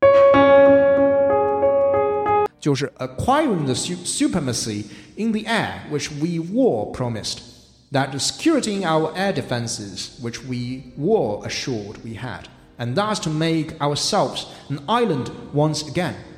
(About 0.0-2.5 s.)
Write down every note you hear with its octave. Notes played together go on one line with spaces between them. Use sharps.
C#5
C#4
C#4
C#4
G#4
C#5
G#4
G#4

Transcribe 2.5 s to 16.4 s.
就是 acquiring the supremacy in the air which we were promised, that security in our air defenses which we were assured we had. And thus to make ourselves an island once again,